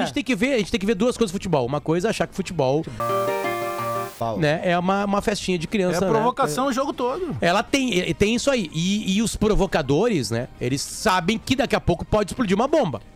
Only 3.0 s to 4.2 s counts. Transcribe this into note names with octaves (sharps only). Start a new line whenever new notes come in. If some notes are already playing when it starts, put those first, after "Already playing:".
Already playing: A#2
G3
G3 A#4
A#2 F4
G3
A#2
G3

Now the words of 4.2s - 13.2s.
né, é uma, uma festinha de É criança, né? provocação o jogo todo. Ela tem, e- tem isso aí. E, e os provocadores, né? Eles sabem que daqui a pouco pode explodir uma bomba.